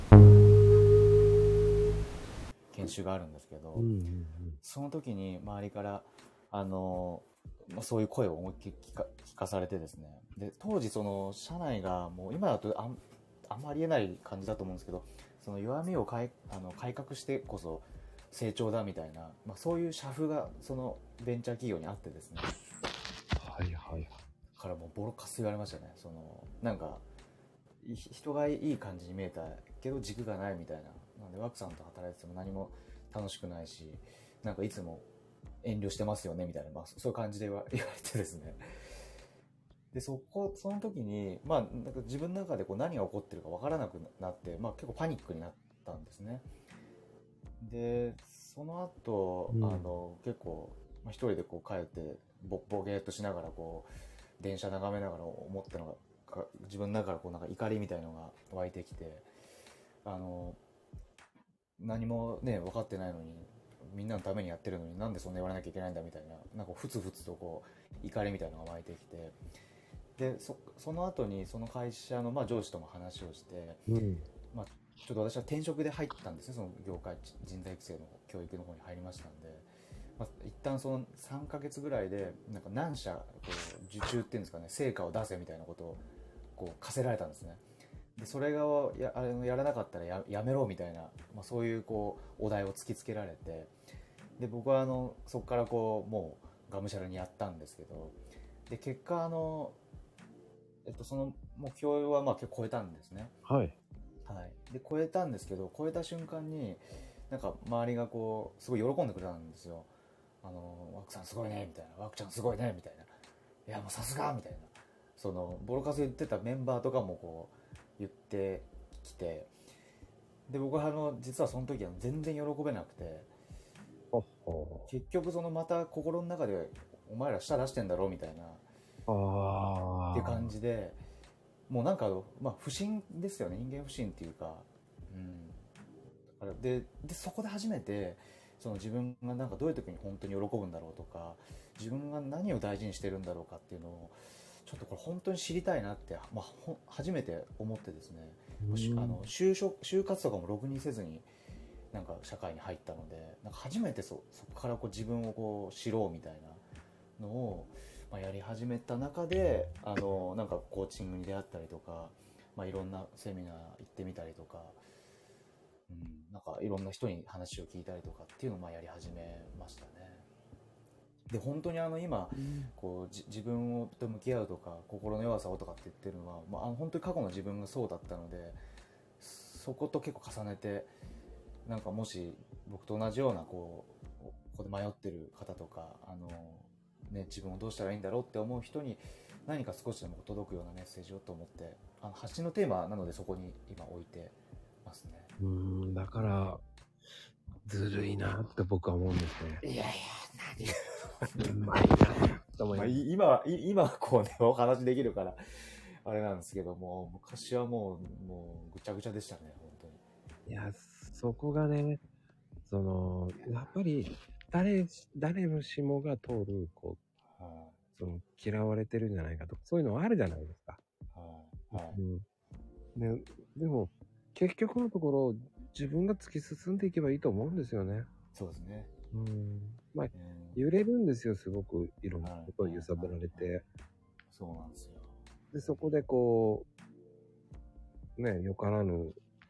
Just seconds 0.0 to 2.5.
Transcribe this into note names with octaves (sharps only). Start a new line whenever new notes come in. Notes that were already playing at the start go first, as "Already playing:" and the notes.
G#1 G#4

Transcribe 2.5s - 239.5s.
研修があるんですけど、うん、うん、その時に周りから、あの、まあ、そういう声を思いっきり聞か聞かされてですね。で、当時その社内がもう今だとあんあんまり言えない感じだと思うんですけど、その弱みを改あの改革してこそ成長だみたいな、まあ、そういう社風がそのベンチャー企業にあってですね。はい、はい、はい。からもうボロカス言われましたね。その、なんか、い人がいい感じに見えたけど軸がないみたいな。なので、ワクさんと働いてても何も楽しくないし、なんかいつも遠慮してますよねみたいな、まあ、そそういう感じで言わ言われてですね。で、そこ、その時に、まあ、なんか自分の中でこう何が起こってるかわからなくなって、まあ結構パニックになったんですね。で、その後、うんあの、結構、まあ、一人でこう帰って、ぼ、ぼげーっとしながらこう、電車眺めながら思ったのが、か自分の中からこうなんか怒りみたいのが湧いてきて、あの、何もね、分かってないのに、みんなのためにやってるのになんでそんな言われなきゃいけないんだみたいな、なんかふつふつとこう、怒りみたいのが湧いてきて、で、そ、その後にその会社のまあ上司とも話をして、うん。まあ、ちょっと私は転職で入ったんですね、その業界、人材育成の教育の方に入りましたんで、まあ、一旦その3ヶ月ぐらいで、なんか何社、こ う、受注っていうんですかね、成果を出せみたいなことを、こう、課せられたんですね。で、それがや、あれやらなかったらややめろみたいな、まあ、そういうこう、お題を突きつけられて、で、僕はあの、そこからこう、もう、がむしゃらにやったんですけど、で、結果あの、えっと、その目標はまあ結構超えたんですね。はい。はい、で超えたんですけど超えた瞬間になんか周りがこうすごい喜んでくれたんですよ「あのワクさんすごいね」みたいな「ワクちゃんすごいね」みたいな「いやもうさすが」みたいな。そのボロカス言ってたメンバーとかもこう言ってきてで僕はあの実はその時は全然喜べなくて結局そのまた心の中でお前ら舌出してんだろみたいな。って感じでもうなんか、まあ、不信ですよね。人間不信っていうか、うん、ででそこで初めてその自分がなんかどういう時に本当に喜ぶんだろうとか自分が何を大事にしてるんだろうかっていうのをちょっとこれ本当に知りたいなって、まあ、初めて思ってですね、うんあの就職就活とかもろくにせずになんか社会に入ったのでなんか初めてそそこからこう自分をこう知ろうみたいなのを、まあ、やり始めた中であのなんかコーチングに出会ったりとか、まあ、いろんなセミナー行ってみたりとか、うん、なんかいろんな人に話を聞いたりとかっていうのをまあやり始めましたね。で本当にあの今こうじ自分をと向き合うとか心の弱さをとかって言ってるのは、まあ、あの本当に過去の自分がそうだったのでそこと結構重ねてなんかもし僕と同じようなこうここで迷ってる方とかあの、ね、自分をどうしたらいいんだろうって思う人に何か少しでも届くようなメッセージをと思ってあの発信のテーマなのでそこに今置いてますね。うん、だから、ずるいなって僕は思うんですね。いやいやうまいなと思います。い今は、い今はこうね、お話できるから、あれなんですけども、昔はもう、もう、ぐちゃぐちゃでしたね、本当に。いや、そこがね、その、やっぱり、誰、誰もしもが通る、こう、はその、嫌われてるんじゃないかとか、そういうのはあるじゃないですか。い、はい、はい。うん。ね、でも、結局のところ、自分が突き進んでいけばいいと思うんですよね。そうですね。うん。まあ、うん揺れるんですよ、すごくいろんなことを揺さぶられて。そうなんですよ。で、そこでこう、ね、よからぬ